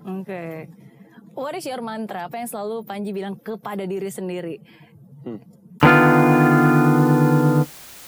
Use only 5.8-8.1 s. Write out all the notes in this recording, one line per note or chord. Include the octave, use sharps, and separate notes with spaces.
D3 D#3 B3 F4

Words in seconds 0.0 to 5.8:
Oke. What is your mantra? Apa yang selalu Panji bilang kepada diri sendiri? Hmm.